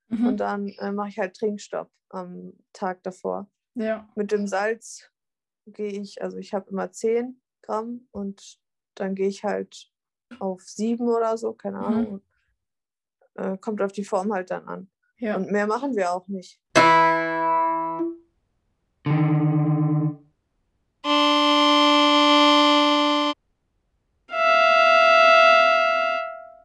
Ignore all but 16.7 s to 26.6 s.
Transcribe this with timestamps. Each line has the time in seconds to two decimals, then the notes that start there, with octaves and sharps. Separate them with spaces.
16.76 E3 E4
19.06 D3 D#3
21.06 D4 C6
24.35 E5 F5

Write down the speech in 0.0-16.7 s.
Mhm. Und dann äh, mache ich halt Trinkstopp am Tag davor. Ja. Mit dem Salz gehe ich, also ich habe immer 10 Gramm und dann gehe ich halt auf 7 oder so, keine mhm. Ahnung. Äh, kommt auf die Form halt dann an. Ja. Und mehr machen wir auch nicht.